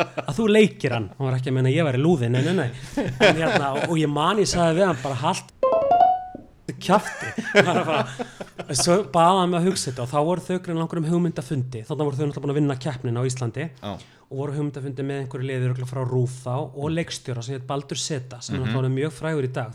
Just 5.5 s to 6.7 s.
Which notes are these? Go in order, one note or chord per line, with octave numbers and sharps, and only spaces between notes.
C5
E5
C#5
F5
F#5